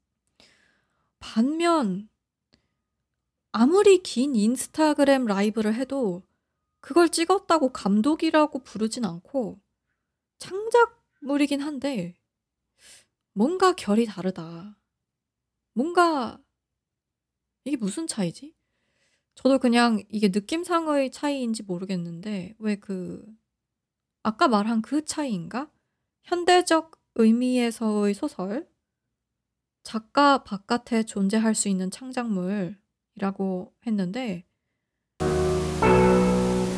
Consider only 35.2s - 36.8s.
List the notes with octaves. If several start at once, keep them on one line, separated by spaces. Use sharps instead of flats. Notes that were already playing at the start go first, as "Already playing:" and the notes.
Already playing: D#2 D#3 F#3 F#4
B1 B2 F#3 A4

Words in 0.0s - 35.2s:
반면 아무리 긴 인스타그램 라이브를 해도 그걸 찍었다고 감독이라고 부르진 않고 창작물이긴 한데 뭔가 결이 다르다. 뭔가 이게 무슨 차이지? 저도 그냥 이게 느낌상의 차이인지 모르겠는데 왜 그 아까 말한 그 차이인가? 현대적 의미에서의 소설 작가 바깥에 존재할 수 있는 창작물이라고 했는데